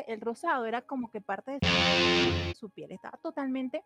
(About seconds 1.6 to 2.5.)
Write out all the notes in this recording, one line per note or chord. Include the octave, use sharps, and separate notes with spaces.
F2